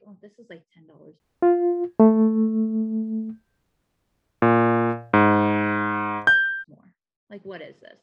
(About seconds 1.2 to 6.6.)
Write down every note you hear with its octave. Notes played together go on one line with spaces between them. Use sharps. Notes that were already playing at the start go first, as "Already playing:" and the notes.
F4
A3
A#2
G#2
G6